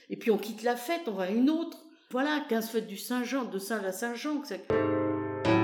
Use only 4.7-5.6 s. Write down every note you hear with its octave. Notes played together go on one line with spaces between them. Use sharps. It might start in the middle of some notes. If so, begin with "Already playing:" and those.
Already playing: G#2 C3 A3 D#4 A4 C5
A2 F#3 C#4 E4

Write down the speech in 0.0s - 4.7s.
Et puis on quitte la fête, on va à une autre. Voilà, 15 fêtes du Saint-Jean, de Saint à Saint-Jean.